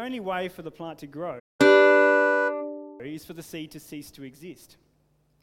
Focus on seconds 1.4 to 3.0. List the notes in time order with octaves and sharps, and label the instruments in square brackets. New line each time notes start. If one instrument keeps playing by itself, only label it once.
[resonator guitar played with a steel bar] D4 [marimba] G4 [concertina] B4